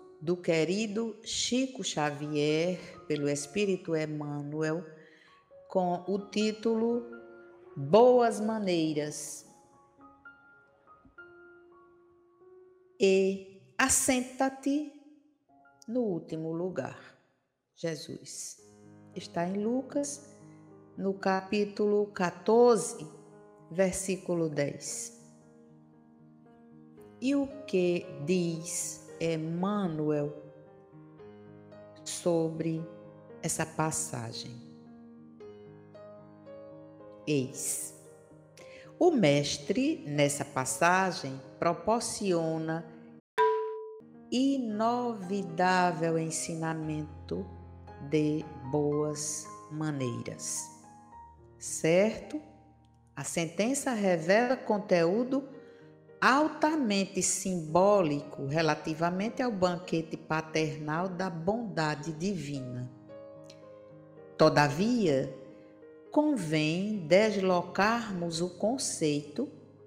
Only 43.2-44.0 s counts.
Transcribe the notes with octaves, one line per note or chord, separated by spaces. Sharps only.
A4 B5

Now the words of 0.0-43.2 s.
do querido Chico Xavier, pelo Espírito Emmanuel, com o título Boas Maneiras e assenta-te no último lugar. Jesus. Está em Lucas, no capítulo 14, versículo 10. E o que diz Emmanuel sobre essa passagem? Eis. O mestre, nessa passagem, proporciona